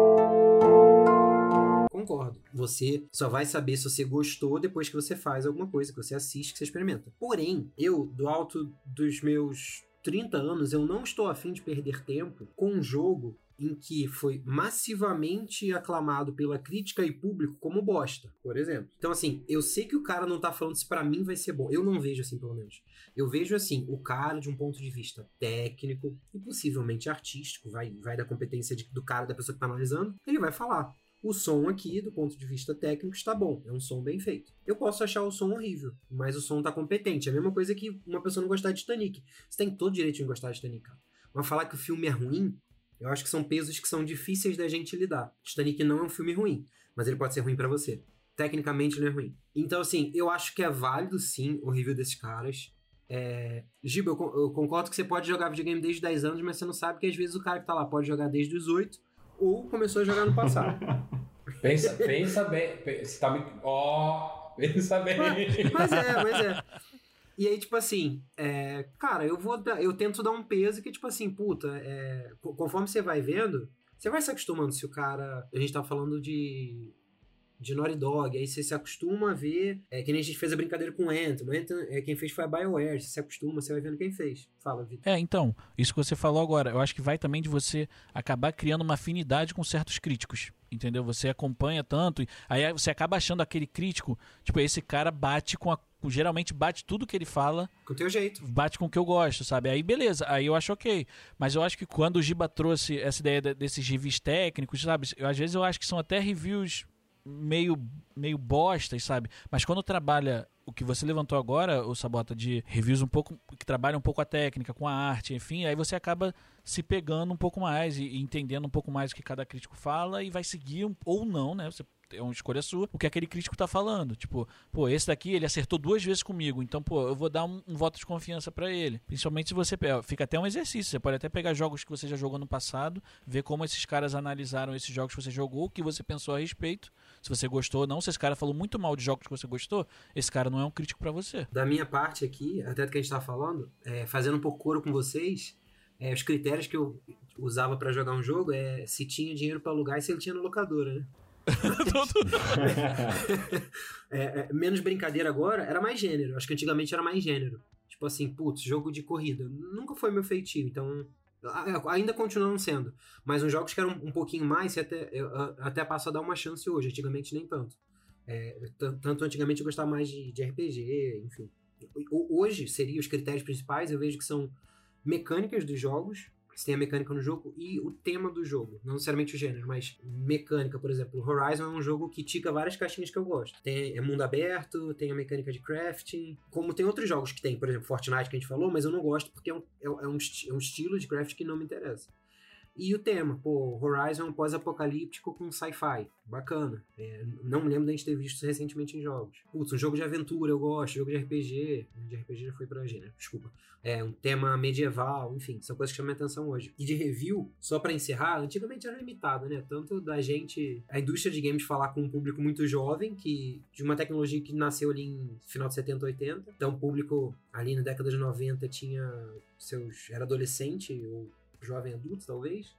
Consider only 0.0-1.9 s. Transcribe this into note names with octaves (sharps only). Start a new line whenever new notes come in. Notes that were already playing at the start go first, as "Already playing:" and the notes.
Already playing: A2 F3 F4 G4
A4
A#2 F3 A4
F4
A#2 F3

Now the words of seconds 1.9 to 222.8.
Concordo. Você só vai saber se você gostou depois que você faz alguma coisa, que você assiste, que você experimenta. Porém, eu, do alto dos meus 30 anos, eu não estou afim de perder tempo com um jogo em que foi massivamente aclamado pela crítica e público como bosta, por exemplo. Então, assim, eu sei que o cara não tá falando se para mim vai ser bom. Eu não vejo assim, pelo menos. Eu vejo assim, o cara de um ponto de vista técnico e possivelmente artístico, vai, vai da competência de, do cara, da pessoa que tá analisando, ele vai falar. O som aqui, do ponto de vista técnico, está bom. É um som bem feito. Eu posso achar o som horrível, mas o som tá competente. É a mesma coisa que uma pessoa não gostar de Titanic. Você tem todo direito de não gostar de Titanic. Mas falar que o filme é ruim, eu acho que são pesos que são difíceis da gente lidar. Titanic não é um filme ruim, mas ele pode ser ruim para você. Tecnicamente ele é ruim. Então, assim, eu acho que é válido sim o review desses caras. É... Giba, eu, eu concordo que você pode jogar videogame desde 10 anos, mas você não sabe que às vezes o cara que tá lá pode jogar desde os 8 ou começou a jogar no passado. Pensa, pensa bem. Você tá me. Ó, pensa bem. Mas é, mas é. E aí, tipo assim, é, cara, eu vou dar, eu tento dar um peso que, tipo assim, puta, é, conforme você vai vendo, você vai se acostumando. Se o cara. A gente tá falando de. De Naughty Dog, aí você se acostuma a ver. É que nem a gente fez a brincadeira com o Anthem. Anthem, é, quem fez foi a BioWare. Você se acostuma, você vai vendo quem fez. Fala, Vitor. É, então, isso que você falou agora, eu acho que vai também de você acabar criando uma afinidade com certos críticos entendeu? Você acompanha tanto, aí você acaba achando aquele crítico, tipo, esse cara bate com a geralmente bate tudo que ele fala. Com o teu jeito. Bate com o que eu gosto, sabe? Aí beleza, aí eu acho ok. Mas eu acho que quando o Giba trouxe essa ideia desses reviews técnicos, sabe? Eu, às vezes eu acho que são até reviews meio, meio bostas, sabe? Mas quando trabalha o que você levantou agora, o Sabota, de reviews um pouco que trabalham um pouco a técnica, com a arte, enfim, aí você acaba se pegando um pouco mais e, e entendendo um pouco mais o que cada crítico fala e vai seguir um, ou não, né? Você é uma escolha sua, o que aquele crítico tá falando. Tipo, pô, esse daqui ele acertou duas vezes comigo, então, pô, eu vou dar um, um voto de confiança para ele. Principalmente se você fica até um exercício. Você pode até pegar jogos que você já jogou no passado, ver como esses caras analisaram esses jogos que você jogou, o que você pensou a respeito, se você gostou ou não. Se esse cara falou muito mal de jogos que você gostou, esse cara não é um crítico para você. Da minha parte aqui, até do que a gente tá falando, é, fazendo um pouco coro com vocês, é, os critérios que eu usava para jogar um jogo é se tinha dinheiro para alugar e se ele tinha no locadora, né? É, é, menos brincadeira agora, era mais gênero. Acho que antigamente era mais gênero. Tipo assim, putz, jogo de corrida. Nunca foi meu feitio, então. Ainda continuam sendo. Mas uns jogos que eram um pouquinho mais, até, eu, até passo a dar uma chance hoje. Antigamente nem tanto. É, tanto antigamente eu gostava mais de, de RPG, enfim. Hoje seria os critérios principais, eu vejo que são mecânicas dos jogos, você tem a mecânica no jogo e o tema do jogo. Não necessariamente o gênero, mas mecânica, por exemplo. Horizon é um jogo que tica várias caixinhas que eu gosto. Tem é mundo aberto, tem a mecânica de crafting. Como tem outros jogos que tem, por exemplo, Fortnite que a gente falou, mas eu não gosto porque é um, é, é um, é um estilo de craft que não me interessa. E o tema, pô, Horizon pós-apocalíptico com sci-fi. Bacana. É, não me lembro de a gente ter visto recentemente em jogos. Putz, um jogo de aventura eu gosto, jogo de RPG. De RPG já foi pra G, né? Desculpa. É, um tema medieval, enfim, são coisas que chamam a atenção hoje. E de review, só para encerrar, antigamente era limitado, né? Tanto da gente, a indústria de games falar com um público muito jovem, que de uma tecnologia que nasceu ali em final de 70, 80. Então, o público ali na década de 90 tinha seus. era adolescente ou jovem adulto, talvez.